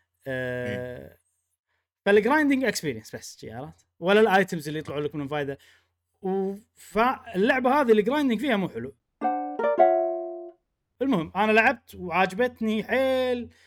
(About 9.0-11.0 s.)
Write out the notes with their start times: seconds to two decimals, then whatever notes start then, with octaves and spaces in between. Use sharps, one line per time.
9.21 D4 C5 F#5
9.59 A#4 D5
9.78 F4 C#5 E5 F#5